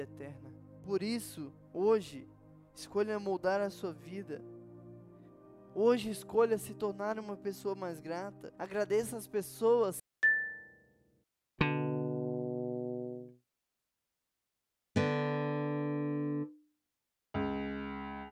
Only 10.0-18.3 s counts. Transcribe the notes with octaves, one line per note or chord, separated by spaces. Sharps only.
A6
B2 D3
D3 B3
C#2